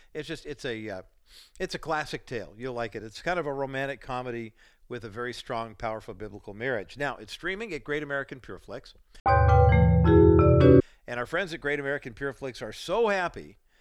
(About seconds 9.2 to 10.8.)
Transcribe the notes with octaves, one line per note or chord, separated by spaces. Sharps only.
D#2 G#2 B2 C#5 G6
A#2 C#3 B4 G5
E3 A3
F2 E4 F#4 G#4
C3 D5
C#4 D#4 F#4 G4 B4 C#5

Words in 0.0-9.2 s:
it's just it's a uh, it's a classic tale. You'll like it. It's kind of a romantic comedy with a very strong, powerful biblical marriage. Now it's streaming at Great American Pure Flix,